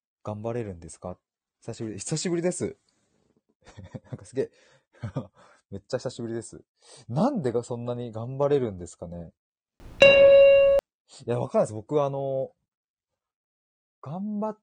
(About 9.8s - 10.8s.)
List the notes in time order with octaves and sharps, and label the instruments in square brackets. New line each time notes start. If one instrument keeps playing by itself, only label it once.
[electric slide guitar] C#5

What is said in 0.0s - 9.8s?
頑張れるんですか？久しぶり、久しぶりです。なんかすげえめっちゃ久しぶりです。なんでがそんなに頑張れるんですかね